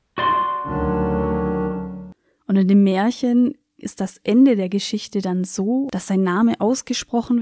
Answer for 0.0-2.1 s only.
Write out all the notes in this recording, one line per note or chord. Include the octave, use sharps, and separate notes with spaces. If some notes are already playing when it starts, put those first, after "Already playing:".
F#4 D5 C6
D2 D#3 F#3 C#4 D4